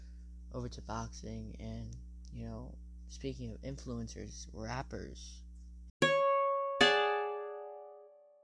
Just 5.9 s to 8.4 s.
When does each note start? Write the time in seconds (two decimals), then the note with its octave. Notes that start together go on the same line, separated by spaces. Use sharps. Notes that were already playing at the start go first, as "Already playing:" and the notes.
6.02 C#5
6.81 G#4 D5 F#5 A5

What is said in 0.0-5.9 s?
over to boxing and you know, speaking of influencers, rappers,